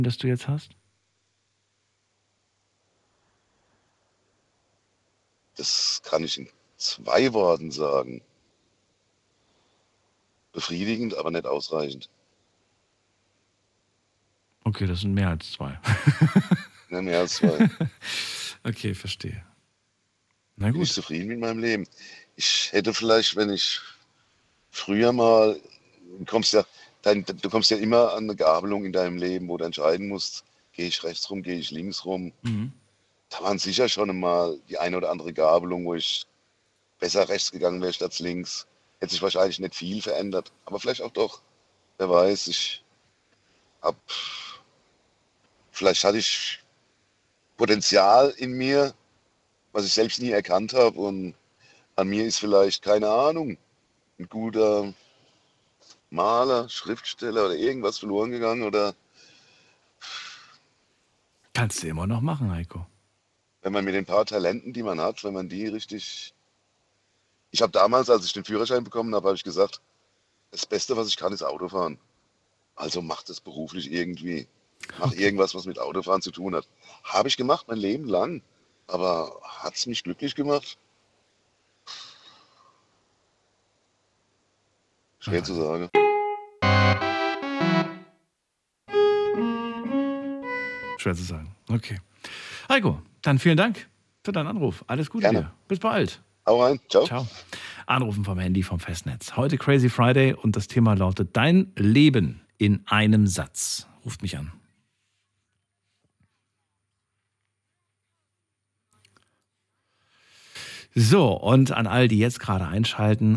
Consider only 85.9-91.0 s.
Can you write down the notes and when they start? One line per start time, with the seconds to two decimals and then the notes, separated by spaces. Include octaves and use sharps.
85.95 G#4
86.62 G2 C4 C#5 D#5 F#5 C6
87.01 E4 G4
87.42 C#4
87.60 E3 F#3 E4
88.90 G#4
89.38 A#3
89.88 C#4
90.45 B4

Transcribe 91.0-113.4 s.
Schwer zu sagen. Okay. Heiko, dann vielen Dank für deinen Anruf. Alles Gute Gerne. dir. Bis bald. Hau rein. Ciao. Ciao. Anrufen vom Handy vom Festnetz. Heute Crazy Friday und das Thema lautet Dein Leben in einem Satz. Ruft mich an. So, und an all die jetzt gerade einschalten